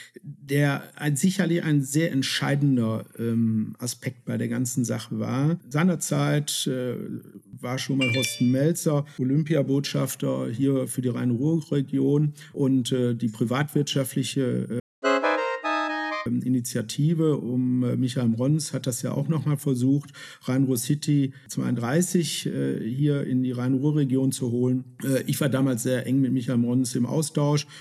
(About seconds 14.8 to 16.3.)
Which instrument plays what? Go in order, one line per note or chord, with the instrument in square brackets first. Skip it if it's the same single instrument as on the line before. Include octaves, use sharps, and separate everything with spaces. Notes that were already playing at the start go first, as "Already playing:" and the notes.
[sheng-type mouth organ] C#4 G#4 C5 E5 F#6
D#4 B4 C5 D5 E5 G#5
A#4 C5 A#5
D#4 E5 G#5 A5 D#6
D#4 D#5 G#5
D#5 C6 D6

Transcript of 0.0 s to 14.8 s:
der ein, sicherlich ein sehr entscheidender ähm, Aspekt bei der ganzen Sache war. Seinerzeit äh, war schon mal Horst Melzer Olympiabotschafter hier für die Rhein-Ruhr-Region und äh, die privatwirtschaftliche äh,